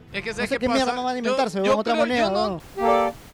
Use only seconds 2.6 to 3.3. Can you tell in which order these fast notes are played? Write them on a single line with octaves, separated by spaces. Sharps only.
G4 A#3 A4 D5